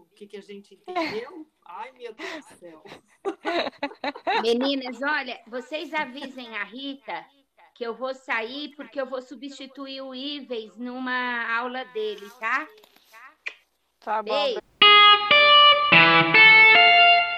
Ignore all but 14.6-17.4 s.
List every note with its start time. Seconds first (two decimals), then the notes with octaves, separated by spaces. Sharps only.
14.82 G#4
15.31 D5
15.93 E3
16.35 A4
16.75 F5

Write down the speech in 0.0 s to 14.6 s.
O que, que a gente entendeu? Ai, meu Deus do céu. Meninas, olha, vocês avisem a Rita que eu vou sair porque eu vou substituir o Ives numa aula dele, tá? Tá bom, Beijo.